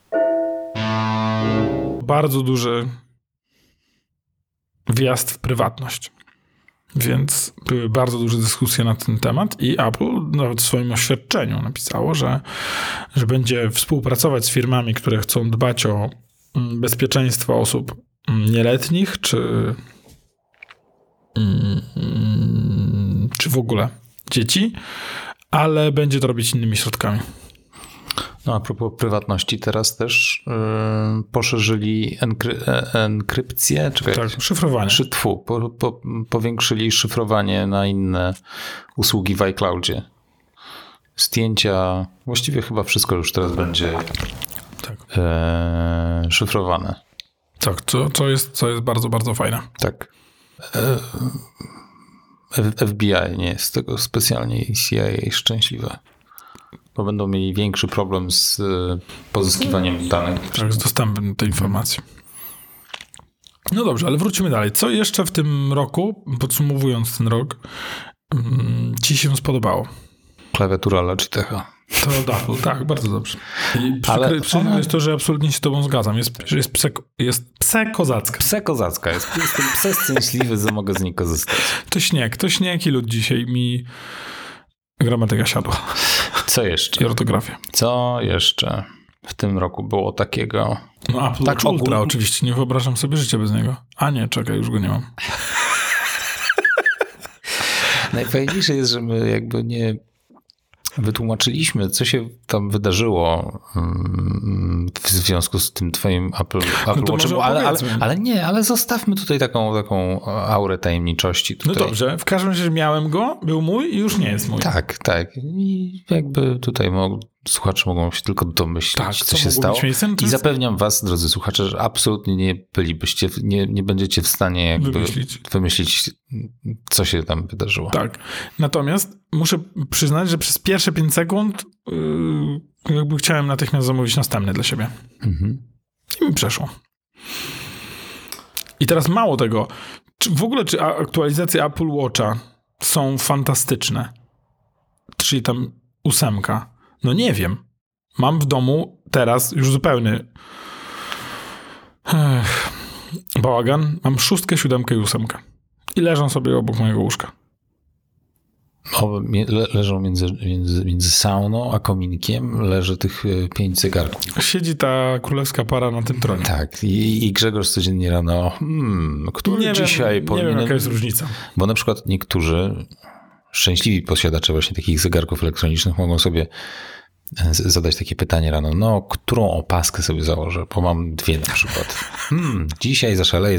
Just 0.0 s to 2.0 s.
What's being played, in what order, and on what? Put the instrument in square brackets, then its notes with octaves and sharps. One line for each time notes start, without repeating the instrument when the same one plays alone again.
[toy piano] E4 C5 E5
[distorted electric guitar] A2
[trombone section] C2 C#3